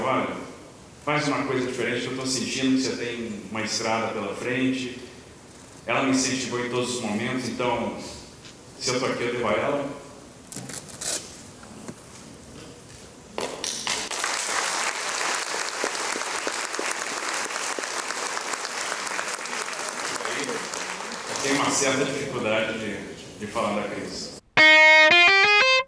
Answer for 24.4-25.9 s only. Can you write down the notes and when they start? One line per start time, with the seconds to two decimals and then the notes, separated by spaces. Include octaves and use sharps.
24.59 D#4
25.11 F4
25.28 G4
25.44 G#4
25.62 C5